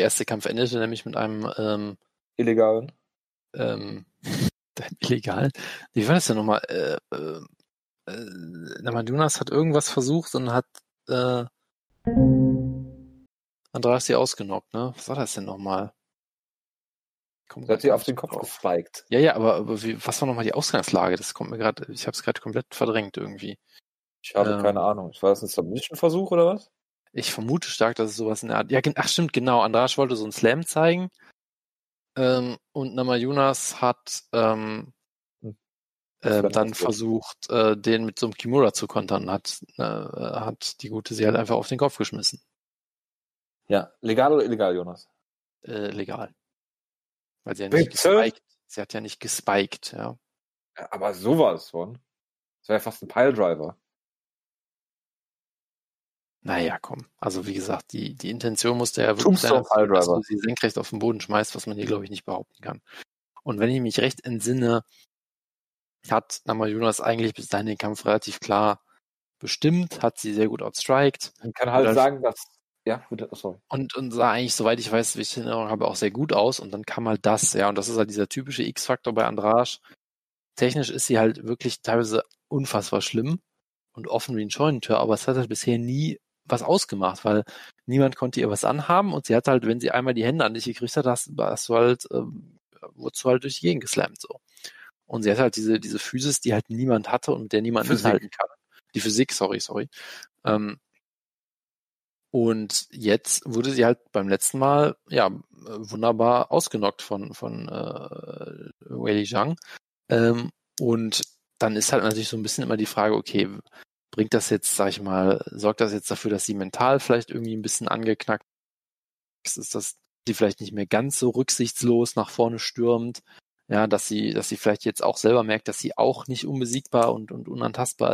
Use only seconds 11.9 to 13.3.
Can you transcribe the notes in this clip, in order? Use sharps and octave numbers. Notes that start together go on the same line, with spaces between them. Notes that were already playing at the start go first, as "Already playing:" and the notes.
A#3
C#2 C3 C4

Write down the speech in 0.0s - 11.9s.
erste Kampf endete, nämlich mit einem ähm, illegalen. Ähm, illegalen. Wie war das denn nochmal? Äh, äh, äh, Namajunas hat irgendwas versucht und hat äh,